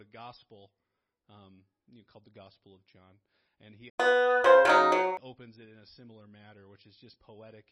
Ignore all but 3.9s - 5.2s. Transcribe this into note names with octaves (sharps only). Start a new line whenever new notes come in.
B3
C#3 C5
C#3 F#3 D#4
F#3